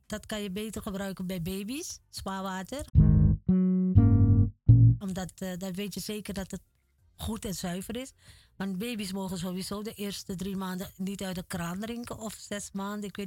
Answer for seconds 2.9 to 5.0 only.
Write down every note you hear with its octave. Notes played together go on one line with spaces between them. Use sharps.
D1 G1 D#3 G#3
F#3
F#1 G#2 A#3 C#4
A1 A#2 C#4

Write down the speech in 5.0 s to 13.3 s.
Omdat eh, dan weet je zeker dat het goed en zuiver is. Want baby's mogen sowieso de eerste drie maanden niet uit de kraan drinken. Of zes maanden, ik weet